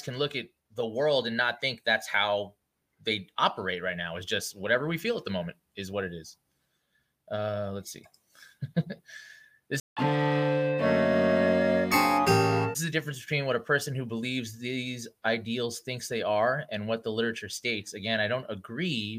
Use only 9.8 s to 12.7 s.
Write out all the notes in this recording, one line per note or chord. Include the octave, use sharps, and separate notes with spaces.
D3 C5 A5
F#2 A3 A#3 C#5 D#5
C#3 C4 D4 G#5 A5 C#6 D#6
A1 G4 A#4 A5 D#6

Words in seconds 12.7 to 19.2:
is the difference between what a person who believes these ideals thinks they are and what the literature states. Again, I don't agree,